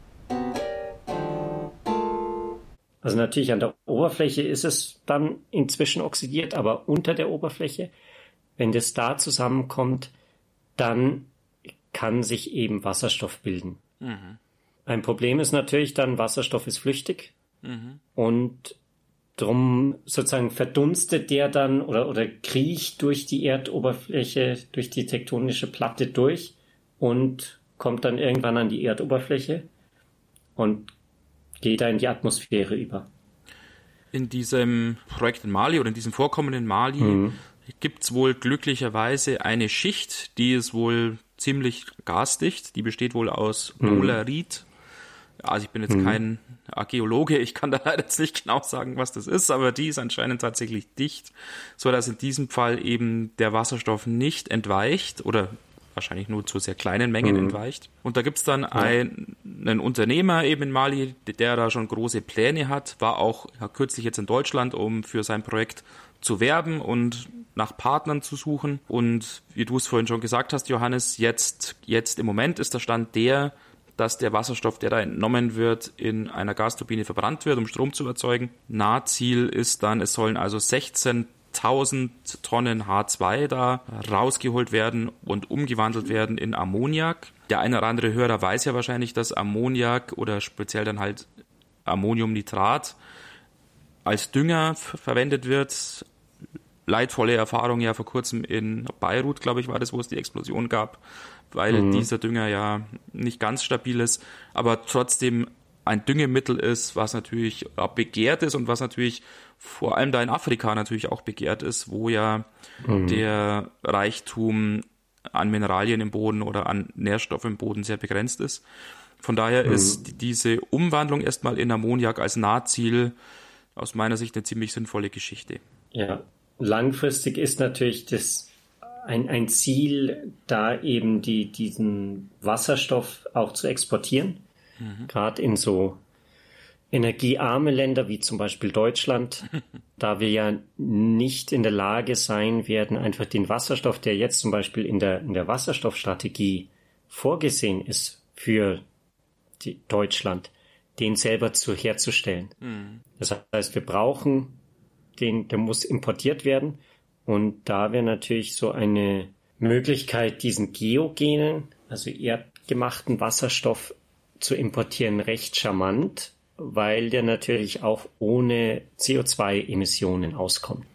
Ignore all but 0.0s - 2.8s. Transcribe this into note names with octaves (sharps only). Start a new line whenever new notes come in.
C3 B3 F#4
C#4 E4 G4 G#4 A#4 D5
D3 D#3 F3 G3 A3 F#4
G#3 A3 F4 A#4 A5